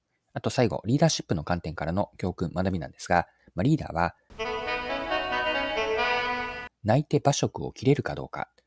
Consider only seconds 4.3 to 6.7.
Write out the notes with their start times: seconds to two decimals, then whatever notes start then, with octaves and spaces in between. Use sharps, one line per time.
4.39 A3
4.45 B3
4.66 B3 D#4
4.89 C#4 E4
5.10 D#4 F#4
5.31 B3 D#4
5.45 D#4
5.54 C#4
5.76 A3
5.98 B3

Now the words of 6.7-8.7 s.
泣いて馬食を切れるかどうか、